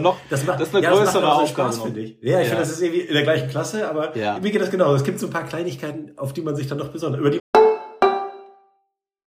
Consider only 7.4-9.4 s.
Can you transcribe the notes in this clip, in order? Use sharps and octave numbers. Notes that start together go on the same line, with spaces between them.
A4
G4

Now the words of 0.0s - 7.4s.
noch, das, macht, das ist eine ja, größere Aufgabe, finde ich. Ja, ich ja. finde, das ist irgendwie in der gleichen Klasse, aber ja. mir geht das genau. Es gibt so ein paar Kleinigkeiten, auf die man sich dann noch besonders, über die